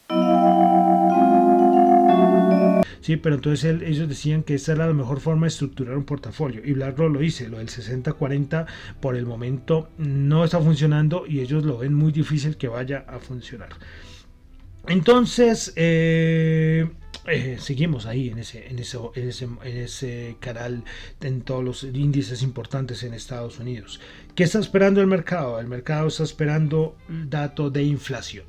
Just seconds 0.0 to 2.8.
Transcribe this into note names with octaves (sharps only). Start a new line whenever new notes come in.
F#3 B3 E4 D#5
F5
G5
F#5
G#3 C4 F4 F5
F#5
F5
F#5
F#3 A3 C#4 F#4 E5
D5
D#5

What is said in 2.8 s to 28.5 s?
Sí, pero entonces él- ellos decían que esa era la mejor forma de estructurar un portafolio y BlackRock lo dice, lo del 60-40 por el momento no está funcionando y ellos lo ven muy difícil que vaya a funcionar. Entonces, eh, eh, seguimos ahí en ese, en, ese, en, ese, canal, en todos los índices importantes en Estados Unidos. ¿Qué está esperando el mercado? El mercado está esperando dato de inflación.